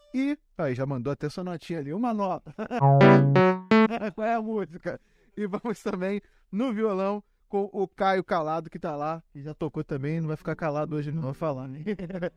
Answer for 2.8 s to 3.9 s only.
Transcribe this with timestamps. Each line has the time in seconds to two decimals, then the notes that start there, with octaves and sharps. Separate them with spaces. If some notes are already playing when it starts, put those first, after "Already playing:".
Already playing: C#3
3.01 G3 B3 E4
3.35 F#3
3.71 A3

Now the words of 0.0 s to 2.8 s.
E aí já mandou até sua notinha ali, uma nota.